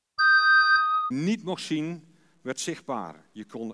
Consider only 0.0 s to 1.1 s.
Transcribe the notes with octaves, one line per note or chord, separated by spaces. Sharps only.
D#6 G6